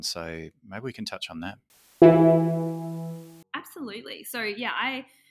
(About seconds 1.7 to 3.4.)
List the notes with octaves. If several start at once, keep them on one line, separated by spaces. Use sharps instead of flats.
E3